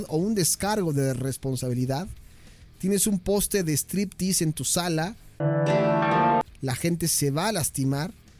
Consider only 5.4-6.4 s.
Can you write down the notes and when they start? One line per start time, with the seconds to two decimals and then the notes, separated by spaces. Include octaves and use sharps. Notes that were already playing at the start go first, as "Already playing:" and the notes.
Already playing: D3 E3 E4
5.66 A3 D4 G4
6.02 G3
6.11 F3 A#3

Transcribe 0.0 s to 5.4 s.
o un descargo de responsabilidad. Tienes un poste de striptease en tu sala,